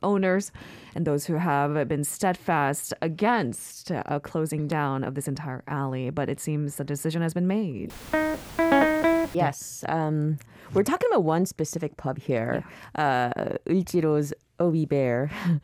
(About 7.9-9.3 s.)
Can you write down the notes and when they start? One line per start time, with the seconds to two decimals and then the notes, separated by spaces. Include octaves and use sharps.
8.13 D#4
8.59 E4
8.72 C#4
8.81 D#4
9.04 E4